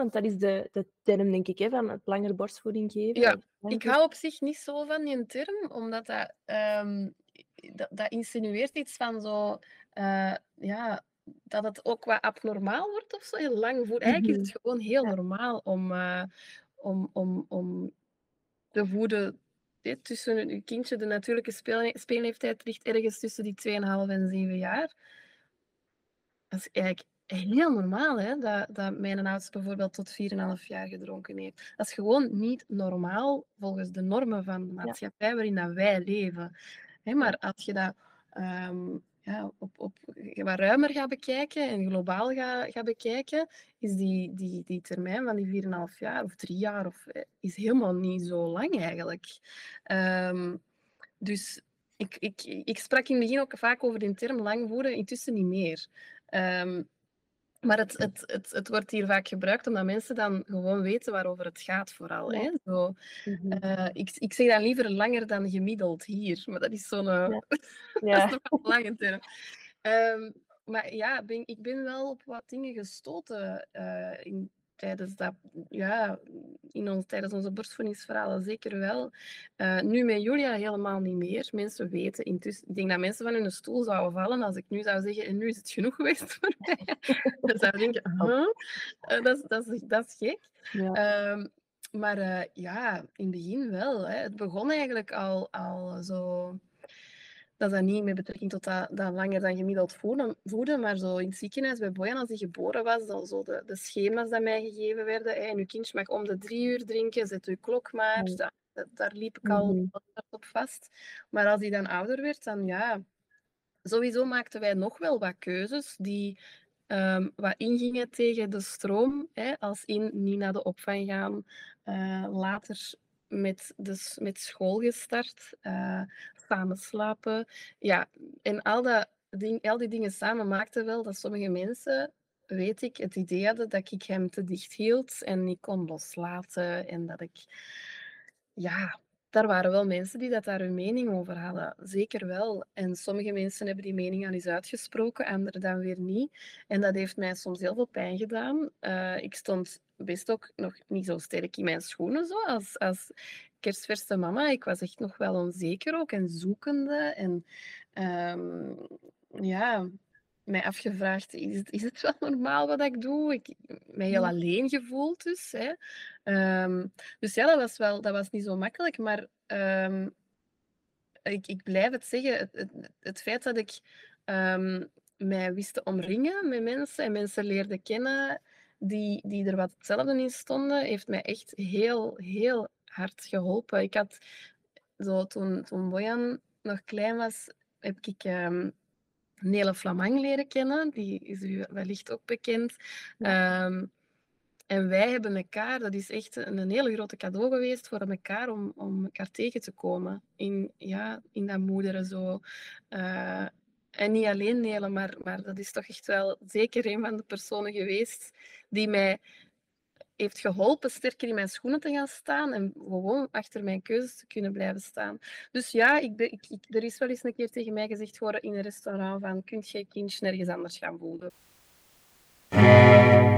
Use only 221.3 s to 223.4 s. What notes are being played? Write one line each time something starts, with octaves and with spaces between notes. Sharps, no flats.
G#2 B2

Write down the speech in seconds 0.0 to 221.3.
Want dat is de, de term, denk ik, hè, van het langer borstvoeding geven. Ja, ik hou op zich niet zo van die term, omdat dat, um, dat, dat, insinueert iets van zo... Uh, ja, dat het ook wat abnormaal wordt of zo, heel lang voeden. Eigenlijk is het gewoon heel ja. normaal om, uh, om, om, om te voeden tussen een kindje, de natuurlijke speel, speelleeftijd ligt ergens tussen die 2,5 en 7 jaar dat is eigenlijk heel normaal, hè, dat, dat mijn oudste bijvoorbeeld tot 4,5 jaar gedronken heeft. Dat is gewoon niet normaal volgens de normen van de maatschappij waarin dat wij leven. Hè, maar als je dat um, ja, op, op wat ruimer gaat bekijken en globaal gaat, gaat bekijken, is die, die, die termijn van die 4,5 jaar of 3 jaar of, eh, is helemaal niet zo lang eigenlijk. Um, dus ik, ik, ik sprak in het begin ook vaak over de term lang voeden, intussen niet meer. Um, maar het, het, het, het wordt hier vaak gebruikt omdat mensen dan gewoon weten waarover het gaat, vooral. Ja. Hè? Zo, uh, ik, ik zeg dan liever langer dan gemiddeld hier, maar dat is zo'n ja. ja. lange term. Um, maar ja, ben, ik ben wel op wat dingen gestoten uh, in, tijdens, dat, ja, in ons, tijdens onze borstvoedingsverhalen zeker wel. Uh, nu met Julia helemaal niet meer. Mensen weten intussen... Ik denk dat mensen van hun stoel zouden vallen als ik nu zou zeggen en nu is het genoeg geweest voor mij. Dan zouden denken, huh? Uh, dat, is, dat, is, dat is gek. Ja. Um, maar uh, ja, in het begin wel. Hè. Het begon eigenlijk al, al zo dat is dat niet met betrekking tot dat, dat langer dan gemiddeld voeden, maar zo in het ziekenhuis bij Boyan, als hij geboren was, dan zo de, de schema's die mij gegeven werden. Hè, en uw kindje mag om de drie uur drinken, zet uw klok maar. Mm. Dat, daar liep ik al mm op vast. Maar als hij dan ouder werd, dan ja... Sowieso maakten wij nog wel wat keuzes die um, wat ingingen tegen de stroom. Hè, als in niet naar de opvang gaan, uh, later met, dus met school gestart, uh, samen slapen. Ja, en al, dat ding, al die dingen samen maakten wel dat sommige mensen, weet ik, het idee hadden dat ik hem te dicht hield en niet kon loslaten. En dat ik, ja, daar waren wel mensen die dat daar hun mening over hadden. Zeker wel. En sommige mensen hebben die mening al eens uitgesproken, anderen dan weer niet. En dat heeft mij soms heel veel pijn gedaan. Uh, ik stond best ook nog niet zo sterk in mijn schoenen zo, als, als kerstverse mama. Ik was echt nog wel onzeker ook en zoekende. En um, ja, mij afgevraagd, is het, is het wel normaal wat ik doe? Ik mij heel alleen gevoeld dus. Hè. Um, dus ja, dat was, wel, dat was niet zo makkelijk, maar um, ik, ik blijf het zeggen, het, het, het feit dat ik mij wist te omringen met mensen en mensen leerde kennen die, die er wat hetzelfde in stonden, heeft mij echt heel, heel hard geholpen. Ik had zo toen, toen Bojan nog klein was, heb ik um, Nele Flamang leren kennen. Die is u wellicht ook bekend. Um, en wij hebben elkaar, dat is echt een, een hele grote cadeau geweest voor elkaar om, om elkaar tegen te komen. In, ja, in dat moederen zo. Uh, en niet alleen Nele, maar, maar dat is toch echt wel zeker een van de personen geweest die mij heeft geholpen sterker in mijn schoenen te gaan staan en gewoon achter mijn keuzes te kunnen blijven staan. Dus ja, ik, ik, ik, er is wel eens een keer tegen mij gezegd worden in een restaurant van, kunt je kindje nergens anders gaan voelen?